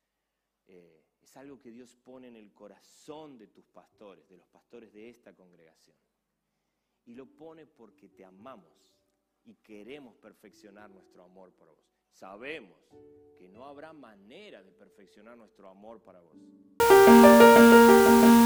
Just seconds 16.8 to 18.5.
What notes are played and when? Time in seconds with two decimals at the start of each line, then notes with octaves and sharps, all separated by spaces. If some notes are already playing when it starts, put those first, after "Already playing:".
Already playing: A#4
16.90 G4
17.07 A#3
17.23 D5
17.40 A#4
17.56 A#3
17.72 A#4
17.88 G4
18.06 A#3
18.23 A#3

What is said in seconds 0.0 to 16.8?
Eh, es algo que Dios pone en el corazón de tus pastores, de los pastores de esta congregación. y lo pone porque te amamos y queremos perfeccionar nuestro amor por vos. Sabemos que no habrá manera de perfeccionar nuestro amor para vos